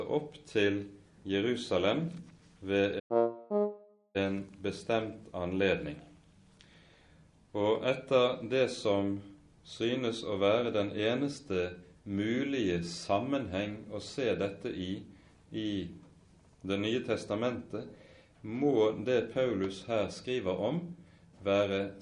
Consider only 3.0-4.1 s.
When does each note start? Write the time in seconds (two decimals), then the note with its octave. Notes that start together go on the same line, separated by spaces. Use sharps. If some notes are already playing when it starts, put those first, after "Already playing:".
3.11 A#2
3.51 G#3